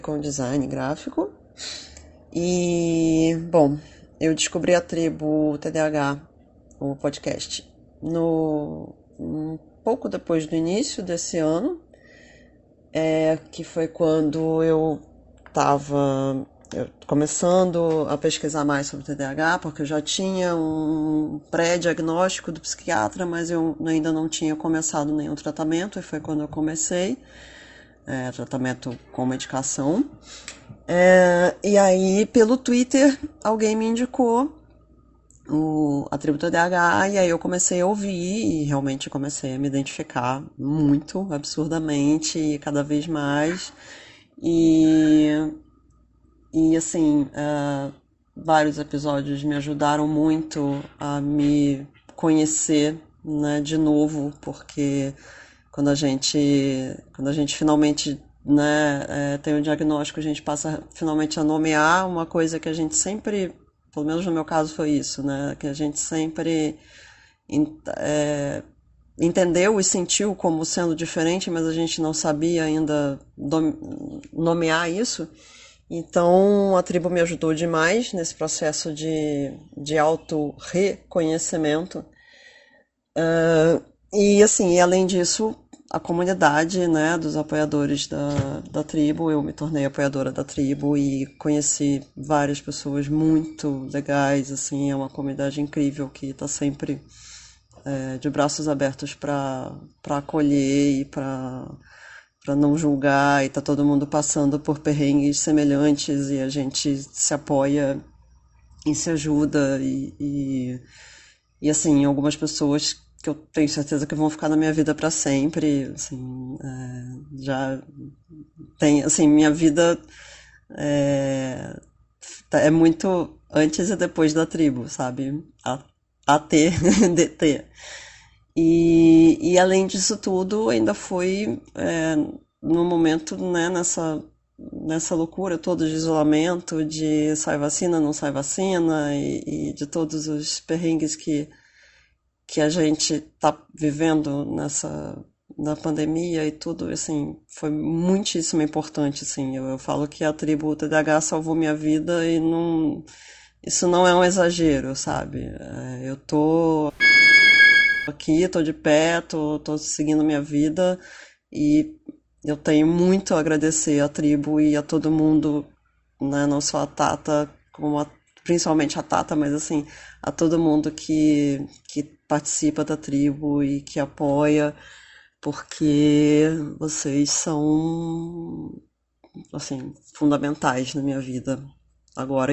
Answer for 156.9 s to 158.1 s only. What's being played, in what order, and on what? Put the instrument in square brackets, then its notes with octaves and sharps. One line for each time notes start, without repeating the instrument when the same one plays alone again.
[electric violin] G#6 C#7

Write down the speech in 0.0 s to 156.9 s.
com design gráfico. E, bom, eu descobri a tribo TDAH o podcast no um pouco depois do início desse ano, é, que foi quando eu estava começando a pesquisar mais sobre TDAH, porque eu já tinha um pré-diagnóstico do psiquiatra, mas eu ainda não tinha começado nenhum tratamento, e foi quando eu comecei é, tratamento com medicação. É, e aí, pelo Twitter, alguém me indicou o, a tribo TDAH, e aí eu comecei a ouvir e realmente comecei a me identificar muito, absurdamente, cada vez mais. E, e assim, uh, vários episódios me ajudaram muito a me conhecer né, de novo, porque quando a gente, quando a gente finalmente né, é, tem o um diagnóstico, a gente passa finalmente a nomear uma coisa que a gente sempre pelo menos no meu caso foi isso, né? Que a gente sempre é, entendeu e sentiu como sendo diferente, mas a gente não sabia ainda nomear isso. Então a tribo me ajudou demais nesse processo de, de auto-reconhecimento. Uh, e assim, além disso, a comunidade, né, dos apoiadores da, da tribo. Eu me tornei apoiadora da tribo e conheci várias pessoas muito legais, assim, é uma comunidade incrível que está sempre é, de braços abertos para acolher e para não julgar e tá todo mundo passando por perrengues semelhantes e a gente se apoia e se ajuda e, e, e assim algumas pessoas que eu tenho certeza que vão ficar na minha vida para sempre assim é, já tem assim minha vida é, é muito antes e depois da tribo sabe? A, AT DT e, e além disso tudo, ainda foi é, no momento, né, nessa, nessa loucura toda de isolamento, de sai vacina, não sai vacina, e, e de todos os perrengues que, que a gente está vivendo nessa na pandemia e tudo, assim, foi muitíssimo importante, assim. Eu, eu falo que a tribo TDAH salvou minha vida e não isso não é um exagero, sabe? É, eu tô